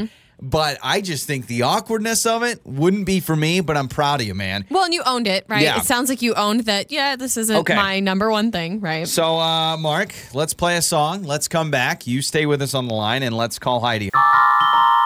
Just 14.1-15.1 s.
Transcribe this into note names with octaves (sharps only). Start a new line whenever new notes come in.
G#5 A#5 C#6 D6 E6 A6
B5 C6 F6 A#6
E6 G7
A#5 C6